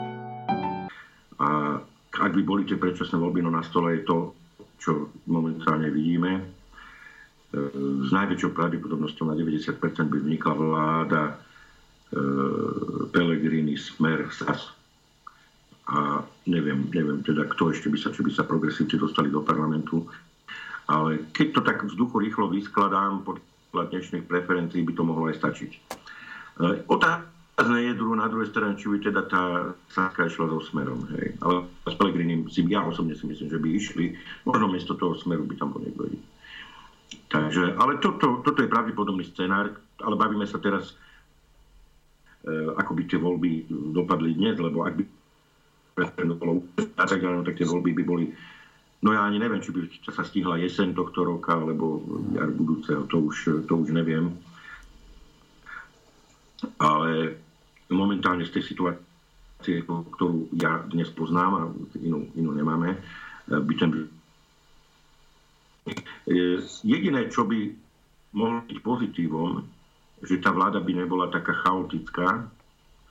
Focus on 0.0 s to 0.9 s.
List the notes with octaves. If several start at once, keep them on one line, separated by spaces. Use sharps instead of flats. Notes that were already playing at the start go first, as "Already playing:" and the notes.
Already playing: B2 A3 F#5
F#2 D3 F#3 G5
A5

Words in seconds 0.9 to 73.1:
A ak by boli tie predčasné voľby, no na stole je to, čo momentálne vidíme. S najväčšou pravdepodobnosťou na 90% by vznikla vláda E, Pelegrini, Smer, SAS. A neviem, neviem teda, kto ešte by sa, či by sa progresívci dostali do parlamentu. Ale keď to tak vzduchu rýchlo vyskladám podľa dnešných preferencií, by to mohlo aj stačiť. E, otázne je druhú, na druhej strane, či by teda tá Saska išla so smerom. Hej. Ale s Pelegrinim si ja osobne si myslím, že by išli. Možno miesto toho smeru by tam bol niekto Takže, ale toto, toto je pravdepodobný scenár, ale bavíme sa teraz ako by tie voľby dopadli dnes, lebo ak by bolo tak tak tie voľby by boli No ja ani neviem, či by sa stihla jeseň tohto roka, alebo jar budúceho, to už, to už neviem. Ale momentálne z tej situácie, ktorú ja dnes poznám a inú, inú nemáme, eh, by ten... Eh, jediné, čo by mohlo byť pozitívom, že tá vláda by nebola taká chaotická